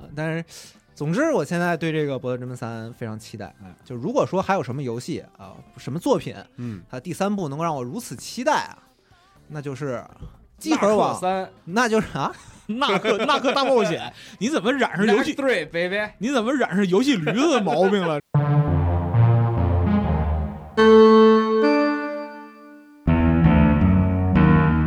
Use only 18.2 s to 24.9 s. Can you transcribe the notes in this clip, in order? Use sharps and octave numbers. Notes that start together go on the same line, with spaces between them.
D3
F2
A#2
F2
G#3
D#2
A3
D4
E2
D2
F#2
D#2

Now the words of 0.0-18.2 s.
但是总之，我现在对这个《博德之门三》非常期待哎。就如果说还有什么游戏啊、什么作品，嗯，它第三部能够让我如此期待啊，那就是集合网，三那就是啊，纳克纳克大冒险， 你怎么染上游戏？three baby，你怎么染上游戏驴子的毛病了？